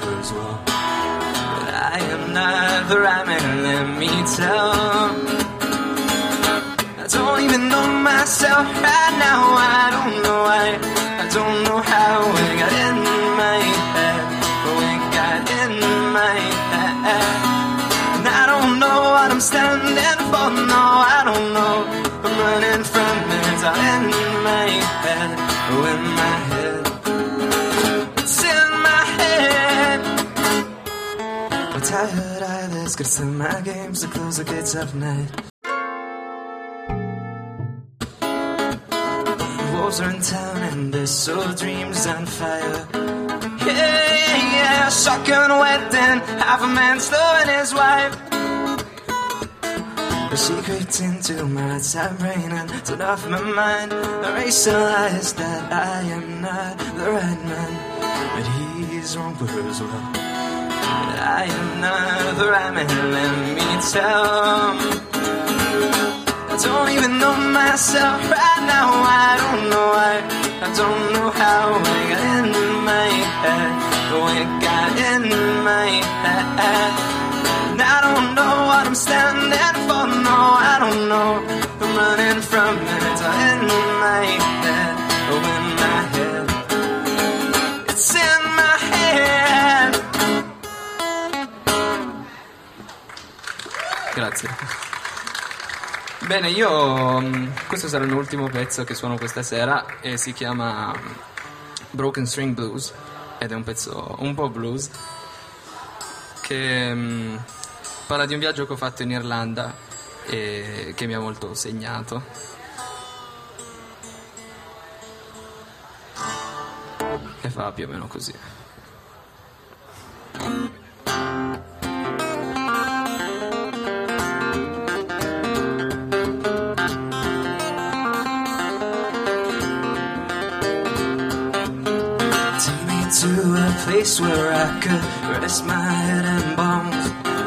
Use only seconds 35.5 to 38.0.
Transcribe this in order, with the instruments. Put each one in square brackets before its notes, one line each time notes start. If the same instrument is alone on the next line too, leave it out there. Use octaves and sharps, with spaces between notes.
[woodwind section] A#3 C4 A4 [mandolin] F4 C5 C#5
[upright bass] A#2 F#3 [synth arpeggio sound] G#4 G5
[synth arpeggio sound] A2 C3